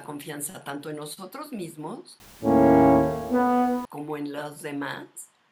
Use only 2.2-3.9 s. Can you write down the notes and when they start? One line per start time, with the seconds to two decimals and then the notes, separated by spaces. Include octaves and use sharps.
2.43 D#2 A2 A#3 C#4
3.32 B3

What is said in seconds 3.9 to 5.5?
como en los demás,